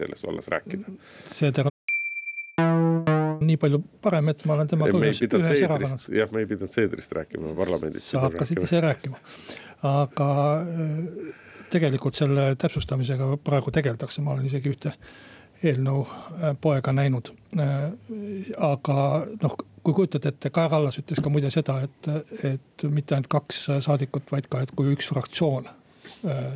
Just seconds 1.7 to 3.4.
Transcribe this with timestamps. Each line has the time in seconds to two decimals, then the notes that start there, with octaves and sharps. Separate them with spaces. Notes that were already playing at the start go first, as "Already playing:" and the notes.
1.88 D7
2.58 E3
3.07 D#3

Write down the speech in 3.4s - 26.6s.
on nii palju parem, et ma olen temaga ühes, ühes erakonnas. jah, me ei pidanud Seederist rääkima parlamendis. sa hakkasid ise rääkima, aga äh, tegelikult selle täpsustamisega praegu tegeldakse, ma olen isegi ühte eelnõu äh, poega näinud. Äh, aga noh, kui kujutad ette, Kaja Kallas ütles ka muide seda, et, et mitte ainult kaks saadikut, vaid ka, et kui üks fraktsioon äh,